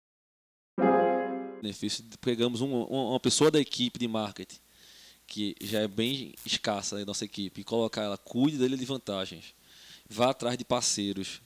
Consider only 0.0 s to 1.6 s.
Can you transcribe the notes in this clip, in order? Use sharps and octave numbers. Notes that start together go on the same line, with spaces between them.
G3 C4 F4 G#4